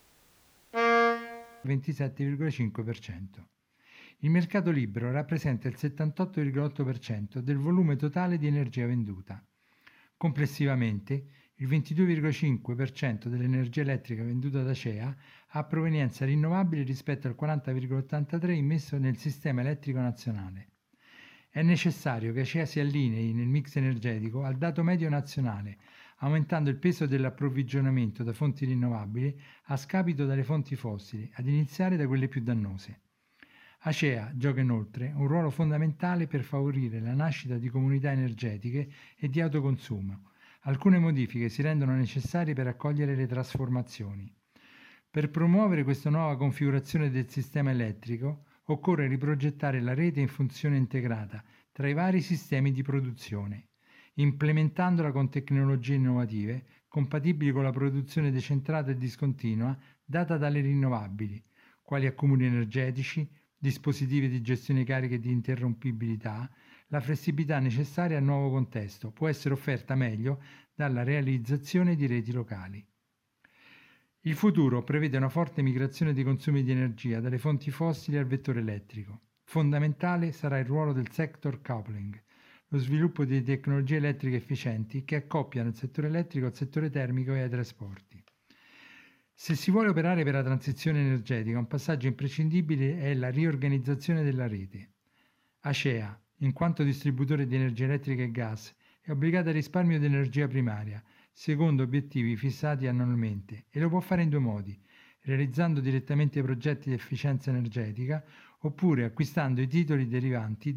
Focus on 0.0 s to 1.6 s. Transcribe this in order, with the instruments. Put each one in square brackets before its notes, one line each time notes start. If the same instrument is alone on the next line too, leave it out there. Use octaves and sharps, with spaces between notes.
[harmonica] A#3